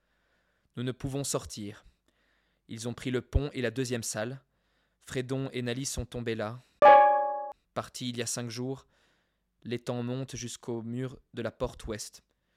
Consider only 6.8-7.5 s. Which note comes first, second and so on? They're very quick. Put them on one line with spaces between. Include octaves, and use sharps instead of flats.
D5 G#5 C#5